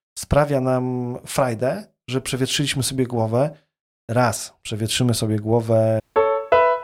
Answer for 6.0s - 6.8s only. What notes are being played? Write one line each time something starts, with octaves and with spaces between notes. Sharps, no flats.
A4 C#5
B4 E5